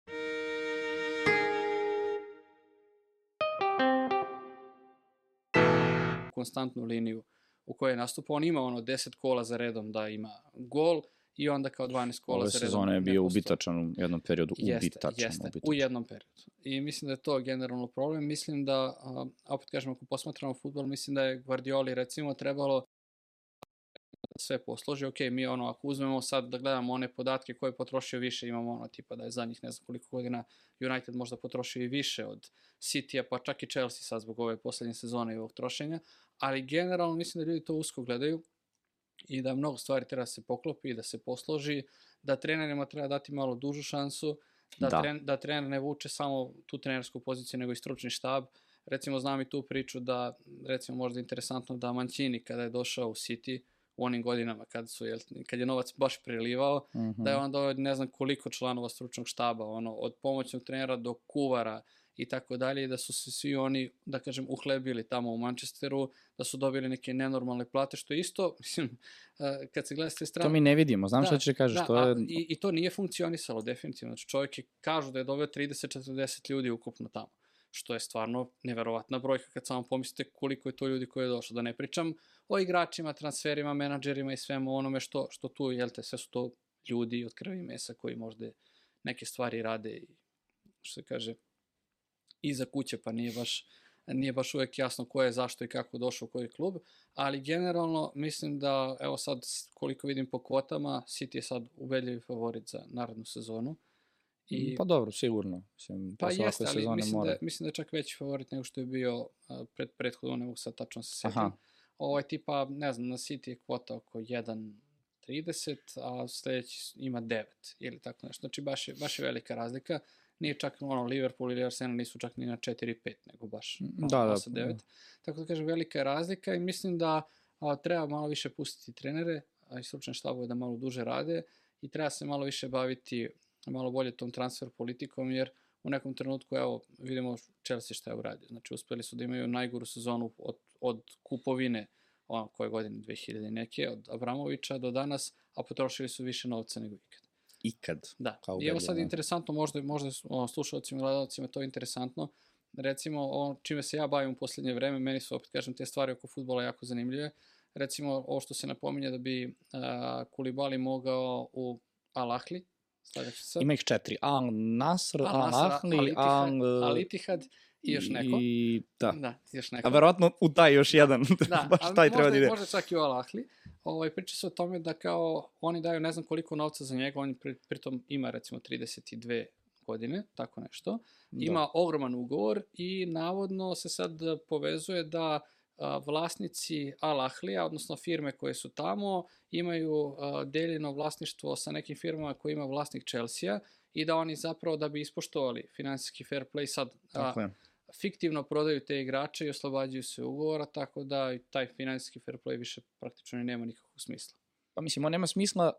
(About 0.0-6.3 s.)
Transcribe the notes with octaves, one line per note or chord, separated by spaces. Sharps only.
D#4 A#4
G#4
D#5
G4
C4
G4
A1 B2 E3 A4 B6 E7